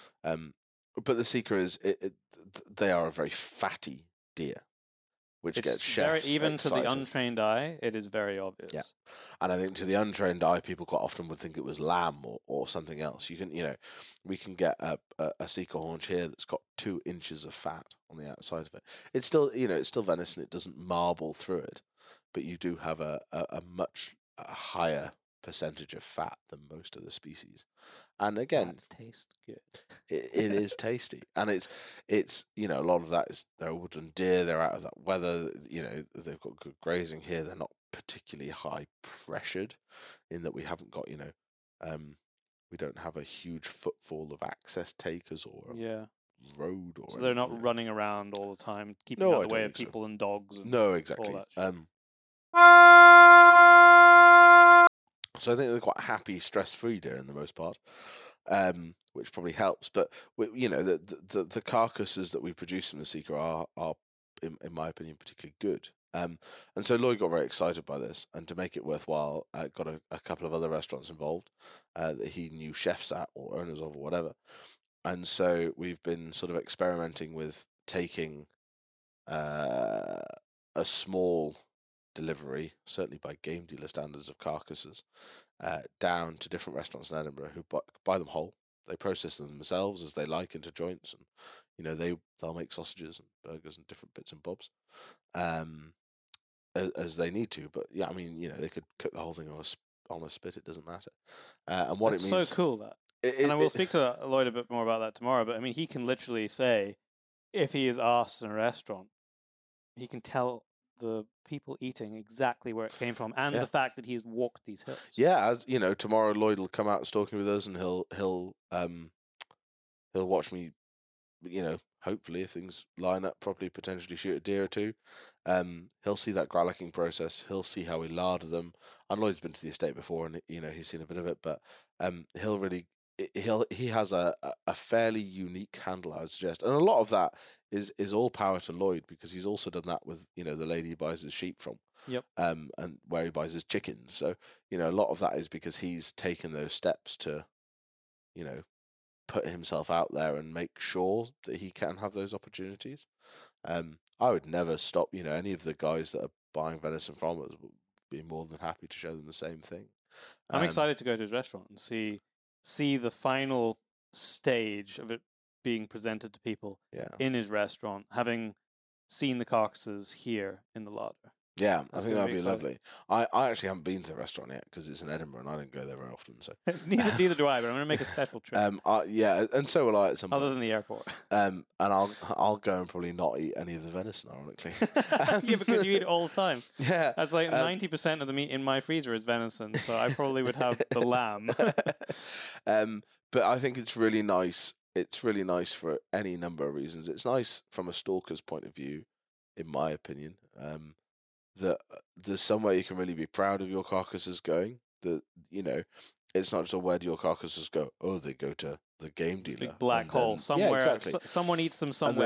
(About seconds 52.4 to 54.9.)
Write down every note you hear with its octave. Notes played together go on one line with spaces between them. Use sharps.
F4
F4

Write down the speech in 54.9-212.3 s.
so I think they're quite happy, stress-free deer in the most part, um, which probably helps. But we, you know, the, the the carcasses that we produce from the Sika are are, in, in my opinion, particularly good. Um, and so Lloyd got very excited by this, and to make it worthwhile, uh, got a, a couple of other restaurants involved uh, that he knew chefs at or owners of or whatever. And so we've been sort of experimenting with taking uh, a small delivery, certainly by game dealer standards of carcasses, uh, down to different restaurants in Edinburgh who buy, buy them whole. They process them themselves as they like into joints, and you know they they'll make sausages and burgers and different bits and bobs, um, as, as they need to. But yeah, I mean, you know, they could cook the whole thing on a on a spit. It doesn't matter. Uh, and what That's it means, so cool that. it- and I will it- speak to Lloyd a bit more about that tomorrow. But I mean, he can literally say, if he is asked in a restaurant, he can tell the people eating exactly where it came from and Yeah. the fact that he has walked these hills. Yeah, as you know, tomorrow Lloyd will come out stalking with us, and he'll he'll um he'll watch me. You know, hopefully, if things line up properly, potentially shoot a deer or two. Um, he'll see that gralloching process. He'll see how we larder them. And Lloyd's been to the estate before, and you know he's seen a bit of it. But um, he'll really he'll he has a a- fairly unique handle, I would suggest, and a lot of that is is all power to Lloyd because he's also done that with you know the lady he buys his sheep from. Yep. Um, and where he buys his chickens. So you know, a lot of that is because he's taken those steps to, you know, put himself out there and make sure that he can have those opportunities. Um, I would never stop, you know, any of the guys that are buying venison from us would be more than happy to show them the same thing. I'm Um, excited to go to his restaurant and see see the final stage of it being presented to people Yeah, in his restaurant, having seen the carcasses here in the larder. Yeah, I think that'd be lovely. I, I actually haven't been to the restaurant yet because it's in Edinburgh and I don't go there very often. So, neither, neither do I, but I'm going to make a special trip. um, I, yeah, and so will I at some other point. than the airport. Um, and I'll I'll go and probably not eat any of the venison, ironically. yeah, because you eat it all the time. yeah, That's like Um, ninety percent of the meat in my freezer is venison, so I probably would have the lamb. um, but I think it's really nice. It's really nice for any number of reasons. It's nice from a stalker's point of view, in my opinion, um, that uh, there's somewhere you can really be proud of your carcasses going. That you know, it's not just a where do your carcasses go? Oh, they go to the game dealer. big black hole then- somewhere. Yeah, exactly. s- someone eats them somewhere.